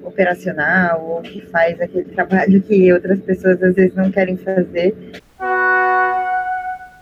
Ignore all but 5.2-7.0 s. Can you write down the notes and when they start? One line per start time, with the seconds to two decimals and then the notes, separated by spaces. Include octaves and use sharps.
5.40 B3 F#4 F#5